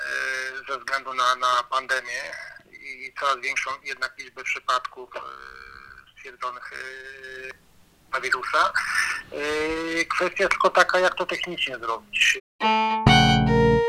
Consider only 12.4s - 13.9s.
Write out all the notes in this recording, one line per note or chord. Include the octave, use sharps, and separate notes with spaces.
A3
A#1 C#3 A3 F#5 G5
A#4